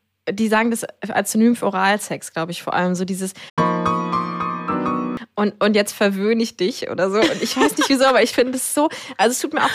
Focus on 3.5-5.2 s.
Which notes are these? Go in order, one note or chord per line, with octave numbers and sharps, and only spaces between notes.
F3 A#3 D#4 B5 C#6
C#6 D#6
C6 D6
C#6 D#6
D#3 F#3 B3 D4 D6 E6
C#6 D#6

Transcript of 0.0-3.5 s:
die sagen das als Synonym für Oralsex, glaube ich, vor allem so dieses